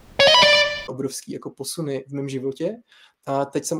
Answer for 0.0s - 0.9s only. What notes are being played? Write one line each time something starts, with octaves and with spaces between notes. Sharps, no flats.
C#5
D#5
B5
D5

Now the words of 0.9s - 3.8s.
obrovský jako posuny v mém životě. A teď jsem